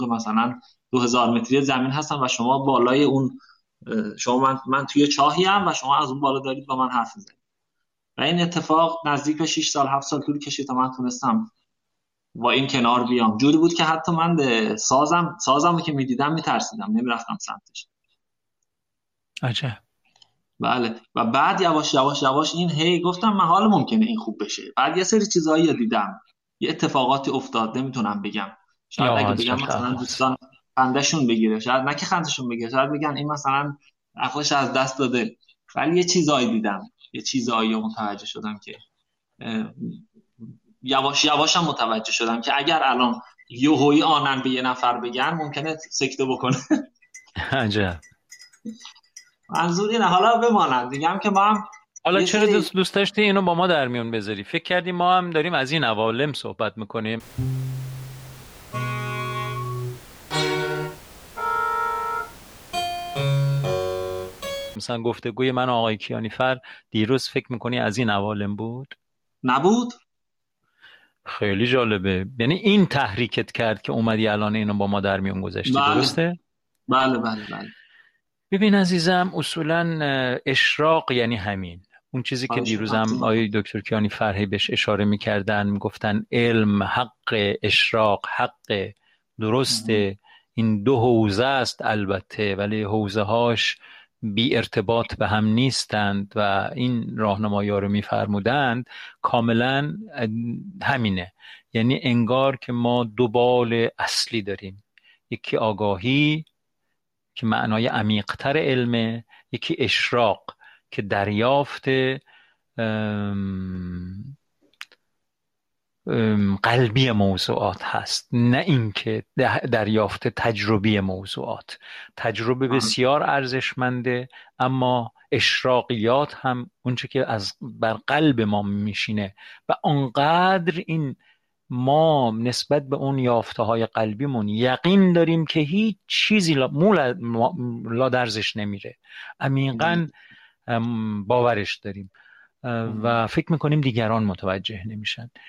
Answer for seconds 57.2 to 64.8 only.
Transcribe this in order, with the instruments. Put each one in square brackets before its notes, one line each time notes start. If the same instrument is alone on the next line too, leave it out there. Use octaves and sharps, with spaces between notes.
[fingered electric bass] C3
[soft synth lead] B2 [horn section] G#3 [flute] C#6
[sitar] D3 F#4 A#4
[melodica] G#3 A4 A#4 F5
[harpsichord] F4
C#3
F#2
C#5